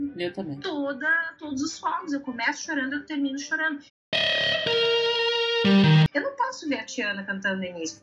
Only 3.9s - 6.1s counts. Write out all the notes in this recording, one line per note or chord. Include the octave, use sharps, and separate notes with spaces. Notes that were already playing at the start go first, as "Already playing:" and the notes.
D#5 E5
A#4
G3
D#3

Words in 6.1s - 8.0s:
Eu não posso ver a Tiana cantando no início.